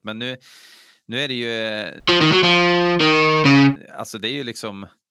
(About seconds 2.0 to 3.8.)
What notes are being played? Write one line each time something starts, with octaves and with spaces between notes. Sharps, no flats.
F3
D#3
F#3
F3
D#3
C#3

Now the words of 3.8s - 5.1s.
alltså det är ju liksom...